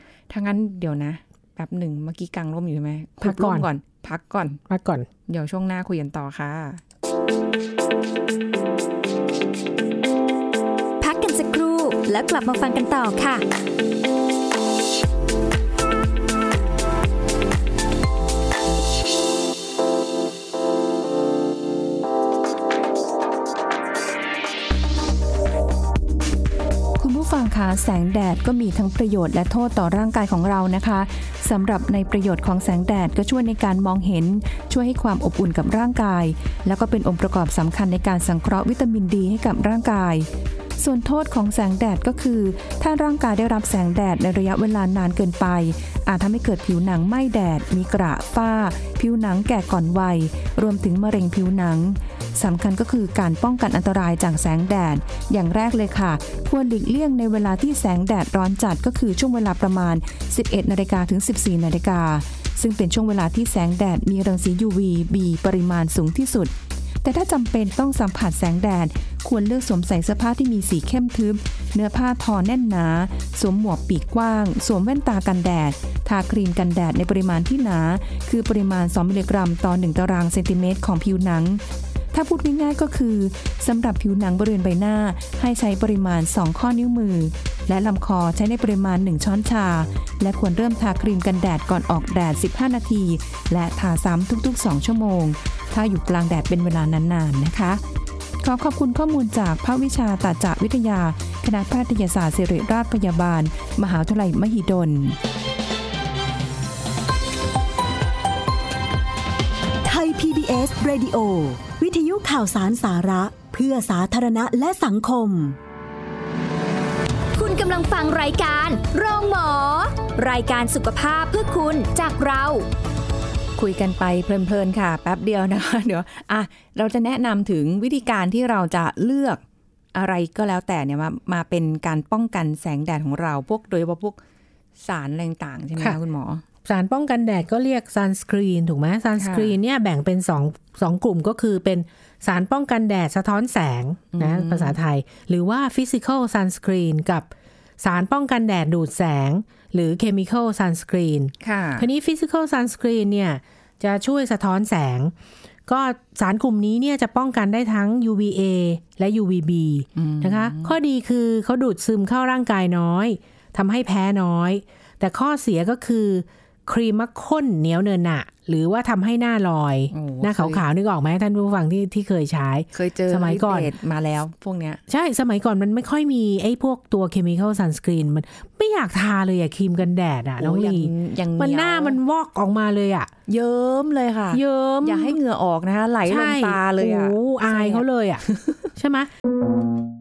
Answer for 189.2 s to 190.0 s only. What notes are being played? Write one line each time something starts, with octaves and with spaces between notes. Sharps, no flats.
B3
A#2